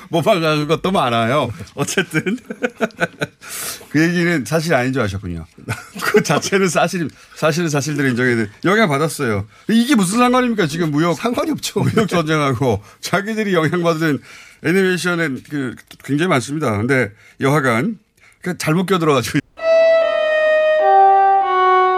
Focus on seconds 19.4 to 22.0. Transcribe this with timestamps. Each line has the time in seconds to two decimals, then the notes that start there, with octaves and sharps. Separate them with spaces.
19.60 E5
20.07 D#5
20.84 G4
21.45 F#4